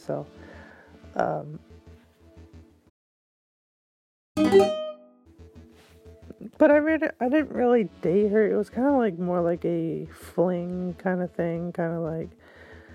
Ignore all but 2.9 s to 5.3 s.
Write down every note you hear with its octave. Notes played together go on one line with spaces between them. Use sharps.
D#4
B3
G4
D#5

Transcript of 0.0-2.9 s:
So, um,